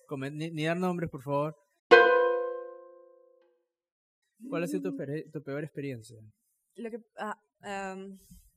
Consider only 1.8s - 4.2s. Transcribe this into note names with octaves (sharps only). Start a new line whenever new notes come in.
F4 B4 C5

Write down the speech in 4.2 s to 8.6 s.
¿Cuál ha sido tu, tu peor experiencia? Lo que, ah,